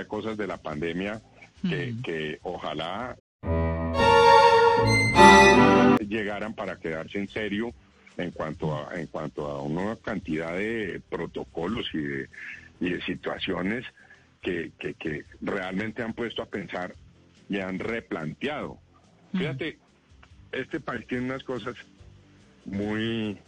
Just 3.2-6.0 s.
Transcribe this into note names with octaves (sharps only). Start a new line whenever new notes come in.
E2
A#4 C#5 A5 A#5
A1 C7
C#2 G3 F4 A5 D#6 B6
A2 D3 G3 B3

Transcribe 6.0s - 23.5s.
llegaran para quedarse en serio en cuanto a, en cuanto a una cantidad de protocolos y de, y de situaciones que, que, que realmente han puesto a pensar y han replanteado. Fíjate, este país tiene unas cosas muy,